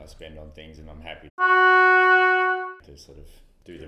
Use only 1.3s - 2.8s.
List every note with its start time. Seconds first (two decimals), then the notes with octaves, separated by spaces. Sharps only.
1.40 F#4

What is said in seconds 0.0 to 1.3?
I spend on things, and I'm happy